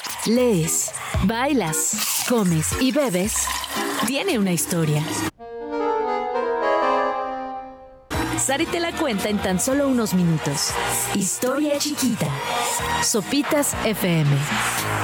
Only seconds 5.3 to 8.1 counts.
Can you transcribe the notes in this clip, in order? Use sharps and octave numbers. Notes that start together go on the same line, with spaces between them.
A#3
D4
A#4
G#4 A4
B3
G#4
B3
A#4 C5
E4
G#4 C#5 D#5
C4 C5 D5
C4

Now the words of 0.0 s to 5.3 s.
lees, bailas, comes y bebes, tiene una historia.